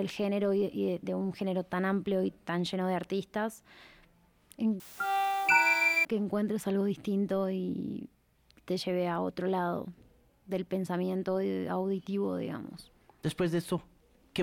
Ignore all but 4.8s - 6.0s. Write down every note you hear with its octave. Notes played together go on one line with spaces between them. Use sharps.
G4 F6
E4 A#5 F#6 D7 E7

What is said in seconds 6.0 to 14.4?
que encuentres algo distinto y te lleve a otro lado del pensamiento auditivo, digamos. Después de esto, ¿qué